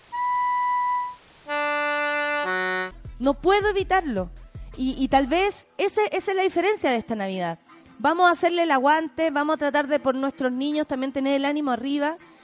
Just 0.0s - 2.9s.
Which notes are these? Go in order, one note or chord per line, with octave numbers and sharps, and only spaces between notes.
B5
D4
F#3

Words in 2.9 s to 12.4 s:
No puedo evitarlo. Y, y tal vez ese, esa es la diferencia de esta Navidad. Vamos a hacerle el aguante, vamos a tratar de por nuestros niños también tener el ánimo arriba,